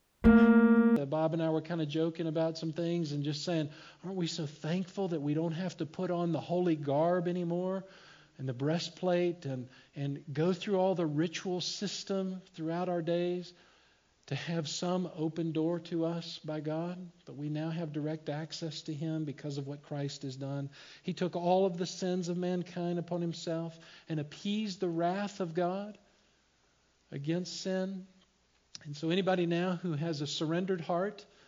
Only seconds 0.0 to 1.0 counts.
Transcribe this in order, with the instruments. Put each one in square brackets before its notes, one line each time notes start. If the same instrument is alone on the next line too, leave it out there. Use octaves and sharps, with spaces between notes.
[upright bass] A3 [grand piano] A#3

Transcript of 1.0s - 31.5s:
Uh, Bob and I were kind of joking about some things and just saying, aren't we so thankful that we don't have to put on the holy garb anymore and the breastplate and, and go through all the ritual system throughout our days? To have some open door to us by God, but we now have direct access to Him because of what Christ has done. He took all of the sins of mankind upon Himself and appeased the wrath of God against sin. And so, anybody now who has a surrendered heart